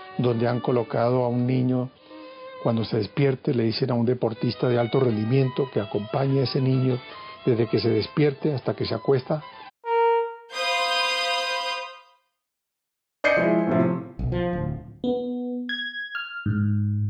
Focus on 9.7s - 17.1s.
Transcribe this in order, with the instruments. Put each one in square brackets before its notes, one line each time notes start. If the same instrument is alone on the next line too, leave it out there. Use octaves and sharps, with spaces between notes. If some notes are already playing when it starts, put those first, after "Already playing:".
[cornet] A#4
[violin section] C5 F5 B5 C6 D#6 G6
[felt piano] D5 D#5 G6 C7 C#7
F3 G#3 E4
A2 C3 F3
[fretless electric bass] B1
F3
D1
[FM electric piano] B3
G#6
F6
G#2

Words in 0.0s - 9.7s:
donde han colocado a un niño cuando se despierte, le dicen a un deportista de alto rendimiento que acompañe a ese niño desde que se despierte hasta que se acuesta